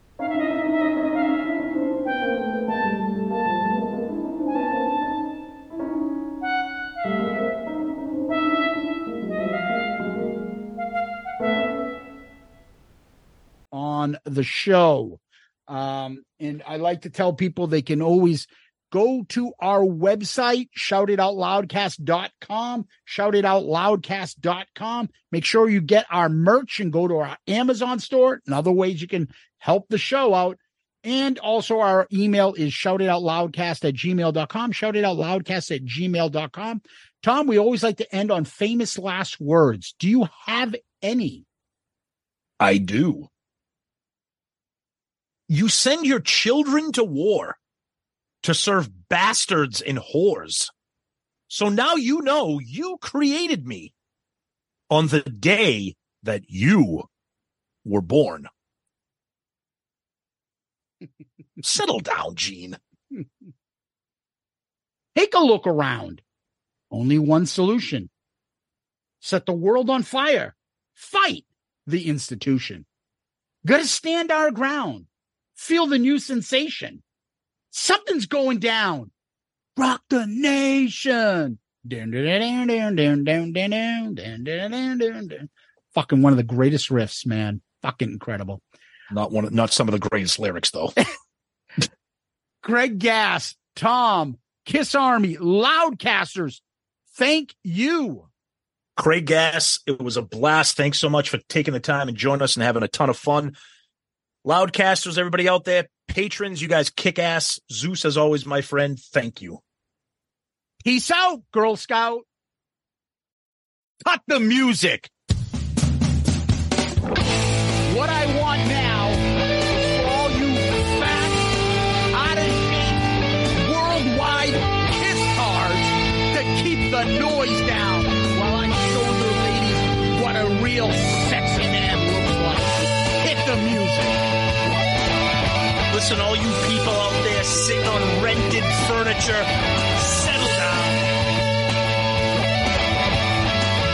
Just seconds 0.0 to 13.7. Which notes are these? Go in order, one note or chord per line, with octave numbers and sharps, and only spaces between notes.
C#4 D#4 F5
E5
D4 E4 D#5
C#4 D#4 E5
C#4 D#4
E5
C#4 D#4 D#5
C#4 D#4
D#5
C#4 D#4 F5
E5
C#4 D#4
D4 E4
C#4 D#4
C4 D4
C4 D4
B3 C#4 G5
A#3 C4
A3 B3
A3 B3
G#3 A#3 A5
G3 A3
G3 A3
G3 A3
G#3 A#3 A5
F3 G3
G3 A3
B3
G#3 A#3
G#3 A#3
D4 E4
C#4 D#4
C4 D4
G#5
B3 C#4 A5
A#3 C4
C4 D4
C#4 D#4
E4
C#4 D#4
F#5
F5
G3 A3 E5
G#3 A#3
A#3 C4
C#4 D#4
C#4 D#4
C#4 D#4
C4 D4
C#4 D#4 E5
D4 E4
C#4 D#4
D4 E4
G#3 A#3
F#3 G#3
D#5
F3 G3 E5
F5
G#3 A#3
F#3 G#3
G#3 A#3
F5
F5
F#5
A3 B3 E5
B3 C#4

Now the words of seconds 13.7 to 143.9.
on the show. Um, and I like to tell people they can always go to our website, shoutitoutloudcast.com, shoutitoutloudcast.com. Make sure you get our merch and go to our Amazon store and other ways you can help the show out. And also our email is shoutitoutloudcast at gmail.com, shoutitoutloudcast at gmail.com. Tom, we always like to end on famous last words. Do you have any? I do. You send your children to war to serve bastards and whores. So now you know you created me on the day that you were born. Settle down, Gene. Take a look around. Only one solution set the world on fire, fight the institution. Gotta stand our ground, feel the new sensation. Something's going down. Rock the nation. Fucking one of the greatest riffs, man. Fucking incredible. Not one, not some of the greatest lyrics though. Greg Gass, Tom, Kiss Army, Loudcasters. Thank you. Craig Gass, it was a blast. Thanks so much for taking the time and joining us and having a ton of fun. Loudcasters, everybody out there, patrons, you guys kick ass. Zeus, as always, my friend, thank you. Peace out, Girl Scout. Cut the music. The music. Listen, all you people out there sitting on rented furniture, settle down.